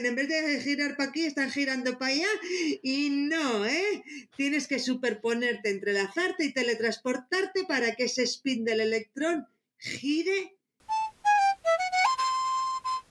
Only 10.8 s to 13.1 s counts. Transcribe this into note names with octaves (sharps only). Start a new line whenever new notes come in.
A5
G#5
G5
E5
F#5
F#5
C6
C6
C6